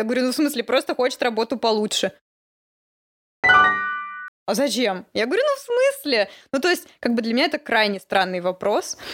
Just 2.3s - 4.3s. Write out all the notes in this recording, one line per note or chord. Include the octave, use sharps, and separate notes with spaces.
B6
F#6
D6
F#6
A#6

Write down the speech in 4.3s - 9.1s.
А зачем? Я говорю, ну в смысле? Ну то есть, как бы для меня это крайне странный вопрос.